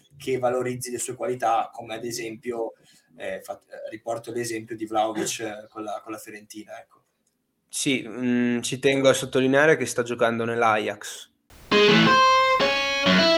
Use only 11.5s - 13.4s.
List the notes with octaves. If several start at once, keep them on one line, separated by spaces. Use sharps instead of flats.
G#3
E3 A3
C5
C#4 C#5
F#2
E4